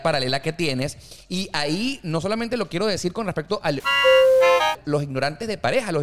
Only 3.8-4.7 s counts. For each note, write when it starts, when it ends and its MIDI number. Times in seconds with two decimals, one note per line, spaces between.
3.86 4.20 73
3.86 4.20 83
3.86 4.20 89
4.04 4.56 72
4.41 4.56 65
4.41 4.56 69
4.60 4.70 63
4.60 4.70 79
4.60 4.70 80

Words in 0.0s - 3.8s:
paralela que tienes. Y ahí no solamente lo quiero decir con respecto a